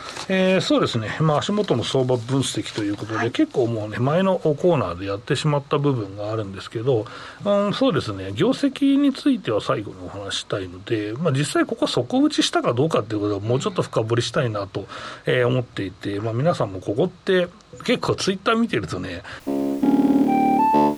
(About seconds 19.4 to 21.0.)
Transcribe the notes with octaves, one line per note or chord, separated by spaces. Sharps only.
C#2
D1 C#4
G5
A5
D2